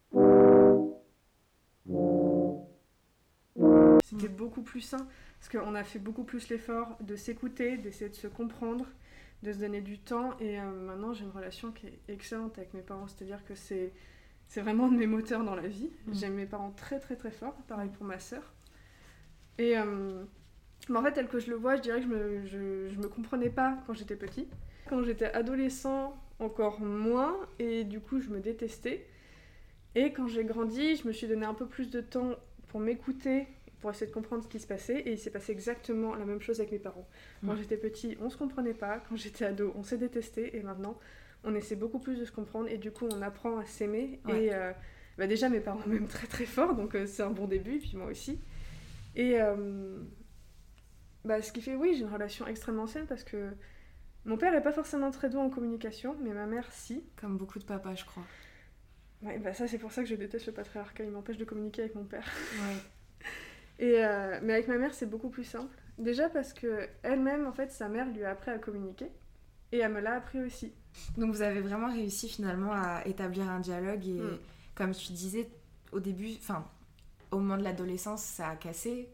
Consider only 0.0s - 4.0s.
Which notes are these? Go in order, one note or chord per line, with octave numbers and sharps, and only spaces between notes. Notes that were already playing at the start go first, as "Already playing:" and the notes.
B2 G3 B3 D#4
F#2 D3 F3
F3 A#3 D#4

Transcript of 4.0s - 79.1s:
C'était beaucoup plus sain parce qu'on a fait beaucoup plus l'effort de s'écouter, d'essayer de se comprendre, de se donner du temps. Et euh, maintenant, j'ai une relation qui est excellente avec mes parents, c'est-à-dire que c'est c'est vraiment de mes moteurs dans la vie. Mm. J'aime mes parents très très très fort, pareil pour ma sœur. Et euh, mais en fait, tel que je le vois, je dirais que je me, je, je me comprenais pas quand j'étais petit. Quand j'étais adolescent, encore moins, et du coup, je me détestais. Et quand j'ai grandi, je me suis donné un peu plus de temps pour m'écouter, pour essayer de comprendre ce qui se passait, et il s'est passé exactement la même chose avec mes parents. Quand j'étais petit, on se comprenait pas, quand j'étais ado, on s'est détesté, et maintenant, on essaie beaucoup plus de se comprendre, et du coup, on apprend à s'aimer. Et euh, bah déjà, mes parents m'aiment très très fort, donc euh, c'est un bon début, et puis moi aussi. Et euh, bah, ce qui fait, oui, j'ai une relation extrêmement saine parce que mon père n'est pas forcément très doux en communication, mais ma mère, si. Comme beaucoup de papas, je crois. Ouais, bah ça, c'est pour ça que je déteste le patriarcat. Il m'empêche de communiquer avec mon père. Ouais. Et euh, mais avec ma mère, c'est beaucoup plus simple. Déjà parce que elle-même, en fait, sa mère lui a appris à communiquer. Et elle me l'a appris aussi. Donc vous avez vraiment réussi finalement à établir un dialogue. Et mm. comme tu disais, au début, enfin, au moment de l'adolescence, ça a cassé.